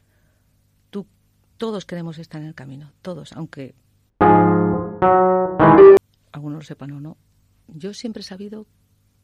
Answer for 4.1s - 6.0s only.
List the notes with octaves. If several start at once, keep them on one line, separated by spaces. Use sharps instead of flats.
G#2 F3 G#3
F#3
D#3 E3 G#3
G4 D5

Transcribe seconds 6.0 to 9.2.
algunos lo sepan o no, yo siempre he sabido